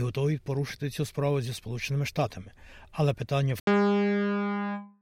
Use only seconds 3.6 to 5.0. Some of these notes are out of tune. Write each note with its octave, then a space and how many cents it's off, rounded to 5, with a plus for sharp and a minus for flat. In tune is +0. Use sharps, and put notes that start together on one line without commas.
G#3 -45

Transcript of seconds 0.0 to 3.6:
готовий порушити цю справу зі Сполученими Штатами. Але питання в